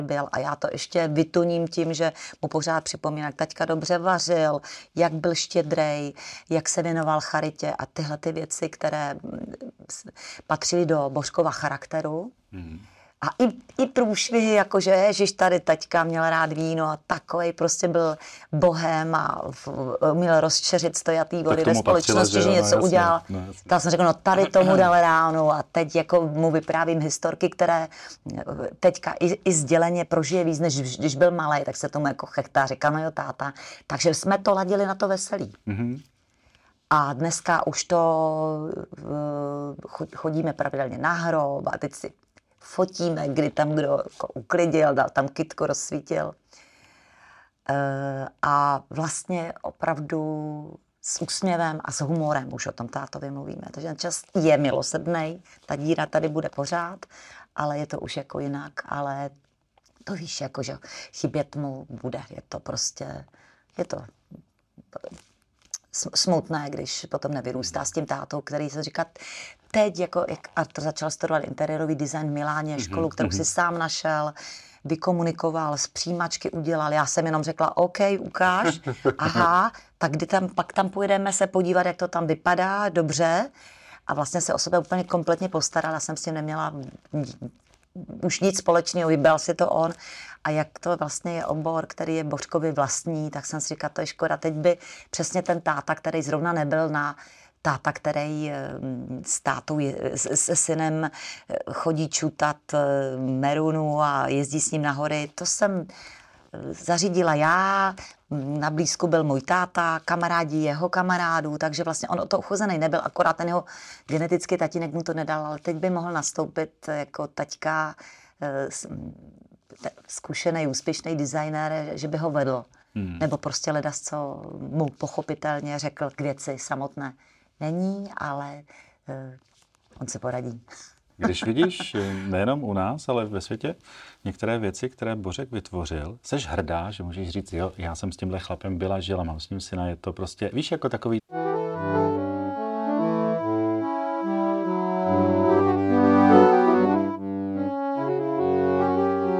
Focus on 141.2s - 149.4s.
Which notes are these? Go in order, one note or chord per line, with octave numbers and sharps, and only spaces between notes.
E3 F#4
G4
A4
G2 B4
A4
C#4
A3
D4
E3 E4
A2
C#4
G3
F#3
G2
G2 G4
F#4
G4
B3
G4
F#3 A4
G4
E4
G2 F#4
D4
E4
G2
C#4
C#3 E4
F#4
E4
F#2 F#4
C#4 G4
F#4
G4
F#3